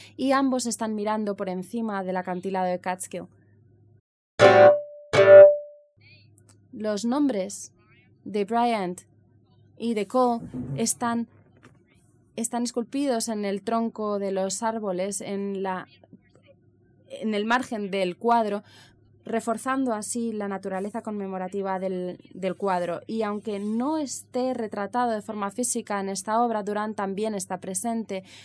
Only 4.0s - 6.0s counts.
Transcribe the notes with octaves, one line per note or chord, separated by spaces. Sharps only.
A2 G3 C4 F#4
A2 E3 G3